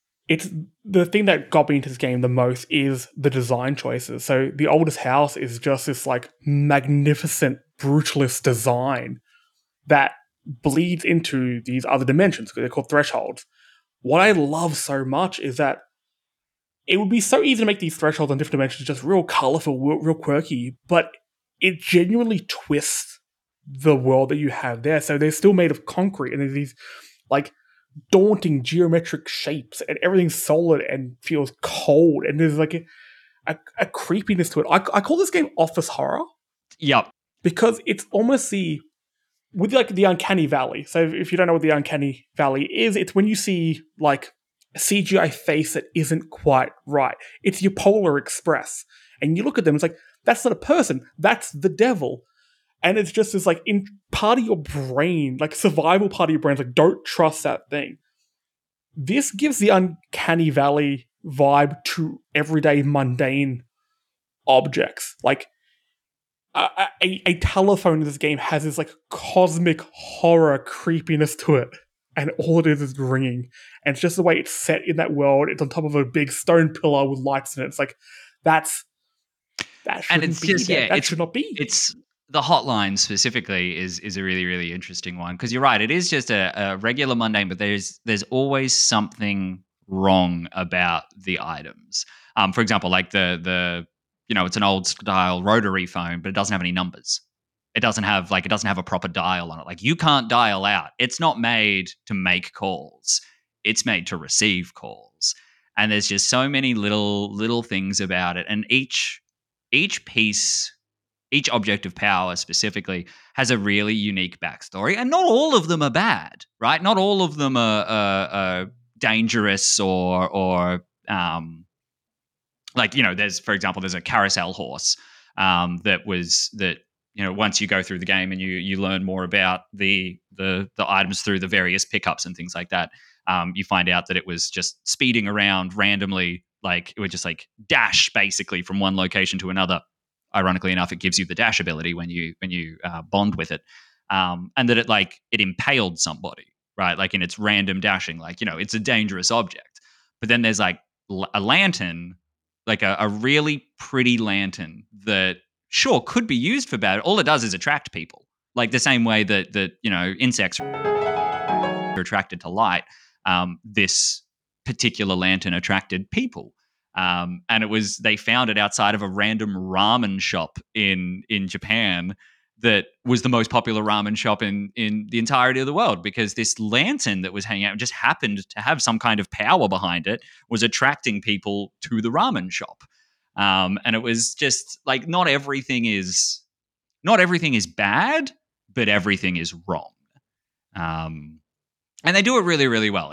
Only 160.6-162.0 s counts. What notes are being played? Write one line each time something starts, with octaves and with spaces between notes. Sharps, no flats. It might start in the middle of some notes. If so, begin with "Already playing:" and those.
Already playing: C#3 G#3 F#5
A4
A2 G#3 G#4
A4
E5
F#5
G#5
F#5
D#3 F#3 A3 G#5
C#5